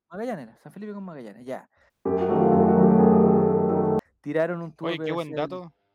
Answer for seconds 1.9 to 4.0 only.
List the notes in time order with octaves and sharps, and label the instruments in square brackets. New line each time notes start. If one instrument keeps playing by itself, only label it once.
[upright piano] F#2 G4
F#4
D#3 F#3 A3
F4
F#2 F#4
F#4
D#3 F#3 A3
G4
F#2 G#4
D#3 F#3 A3
F#2
D#3 F#3 A3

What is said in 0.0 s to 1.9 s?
Magallanes, San Felipe con Magallanes, ya.